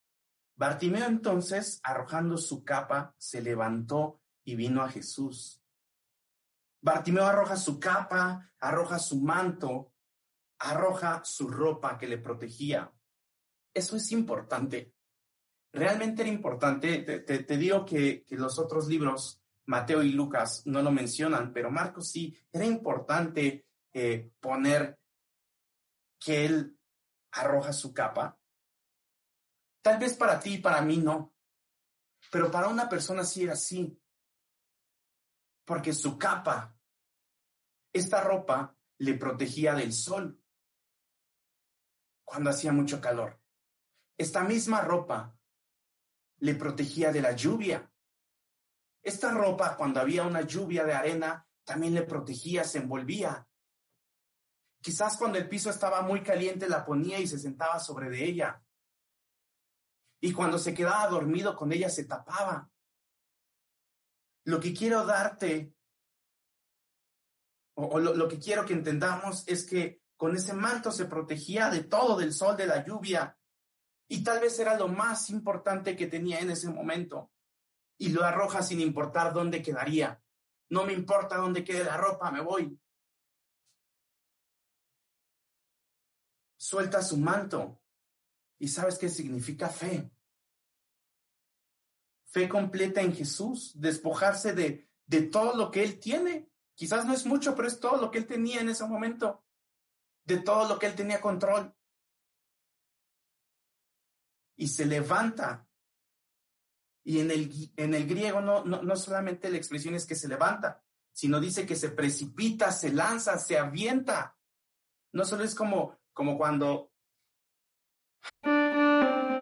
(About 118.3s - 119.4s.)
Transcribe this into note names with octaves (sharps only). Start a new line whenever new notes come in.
D4
D4
C4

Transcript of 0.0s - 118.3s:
Bartimeo entonces, arrojando su capa, se levantó y vino a Jesús. Bartimeo arroja su capa, arroja su manto, arroja su ropa que le protegía. Eso es importante realmente era importante. Te, digo que, los otros libros, Mateo y Lucas, no lo mencionan, pero Marcos sí, era importante eh, poner que él arroja su capa. Tal vez para ti y para mí no, pero para una persona sí era así. Porque su capa, esta ropa, le protegía del sol cuando hacía mucho calor. Esta misma ropa le protegía de la lluvia. Esta ropa, cuando había una lluvia de arena, también le protegía, se envolvía. Quizás cuando el piso estaba muy caliente la ponía y se sentaba sobre de ella. Y cuando se quedaba dormido con ella se tapaba. Lo que quiero darte, o, lo, lo que quiero que entendamos es que con ese manto se protegía de todo, del sol, de la lluvia, y tal vez era lo más importante que tenía en ese momento. Y lo arroja sin importar dónde quedaría. No me importa dónde quede la ropa, me voy. Suelta su manto. ¿Y sabes qué significa fe? Fe completa en Jesús, despojarse de, de todo lo que Él tiene. Quizás no es mucho, pero es todo lo que Él tenía en ese momento. De todo lo que Él tenía control y se levanta. Y en el, en el griego no, no, no solamente la expresión es que se levanta, sino dice que se precipita, se lanza, se avienta. No solo es como, como cuando,